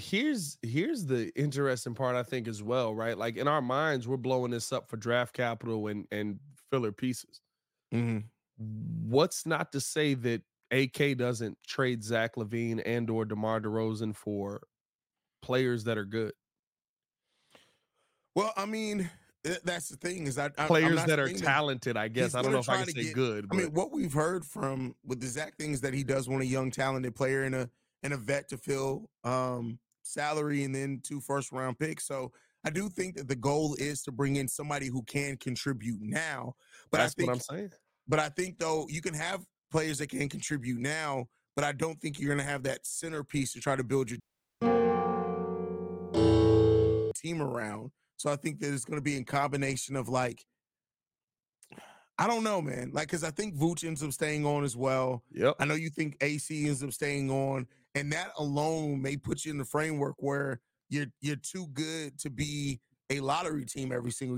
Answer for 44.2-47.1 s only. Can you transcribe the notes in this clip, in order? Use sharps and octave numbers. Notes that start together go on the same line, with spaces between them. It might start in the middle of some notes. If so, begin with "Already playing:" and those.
F2 F#3 A#3
E2 A2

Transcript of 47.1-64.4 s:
team around. So I think that it's going to be in combination of like I don't know, man. Like, because I think Vooch ends up staying on as well. Yep. I know you think AC ends up staying on, and that alone may put you in the framework where you're you're too good to be a lottery team every single